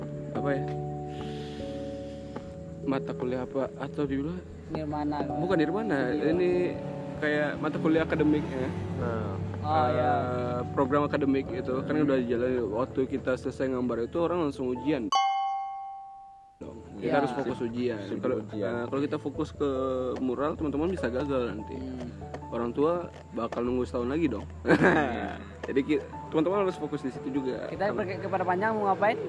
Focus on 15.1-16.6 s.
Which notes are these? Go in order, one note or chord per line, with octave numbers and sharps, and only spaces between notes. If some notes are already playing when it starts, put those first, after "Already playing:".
G5 C#6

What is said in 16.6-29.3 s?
dong. Kita Iya. harus fokus ujian. Kalau nah, kalau kita fokus ke mural teman-teman bisa gagal nanti. Orang tua bakal nunggu setahun lagi dong. Jadi ki- teman-teman harus fokus di situ juga. Kita pergi kepada panjang mau ngapain?